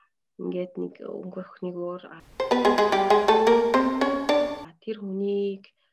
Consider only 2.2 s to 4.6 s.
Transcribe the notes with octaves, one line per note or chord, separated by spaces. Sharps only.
C5
B3 B4
G#3 G#4
G#3 G#4
G3 G4
G#3 G#4
A3 A4
A#3 A#4
C4 C5
C#4 C#5
D4 D5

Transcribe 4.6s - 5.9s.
тэр хүнийг